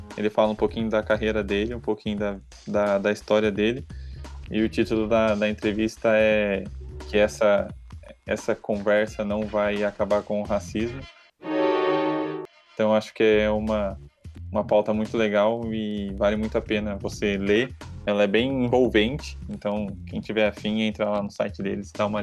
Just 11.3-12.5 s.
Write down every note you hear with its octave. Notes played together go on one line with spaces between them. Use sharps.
D#3 D#4 F#4 G4 A4 C#5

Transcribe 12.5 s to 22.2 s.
Então acho que é uma, uma pauta muito legal e vale muito a pena você ler. Ela é bem envolvente, então quem tiver afim, entra lá no site deles, dá uma